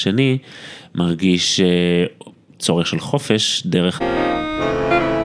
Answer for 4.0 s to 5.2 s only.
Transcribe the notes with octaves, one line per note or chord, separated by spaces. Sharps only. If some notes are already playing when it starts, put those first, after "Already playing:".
Already playing: C3 F3 A#3 C#4
D#4
F2 C#3 E3 A3
F4
E4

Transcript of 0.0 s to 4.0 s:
שני מרגיש אה, צורך של חופש דרך